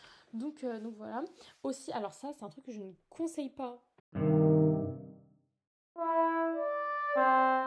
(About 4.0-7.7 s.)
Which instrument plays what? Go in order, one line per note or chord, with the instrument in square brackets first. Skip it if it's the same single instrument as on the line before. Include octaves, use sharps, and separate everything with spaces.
[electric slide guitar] G2 C3 [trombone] D#3
[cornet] E4
D5
C4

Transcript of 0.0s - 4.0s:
Donc, donc voilà. Aussi, alors ça, c'est un truc que je ne conseille pas,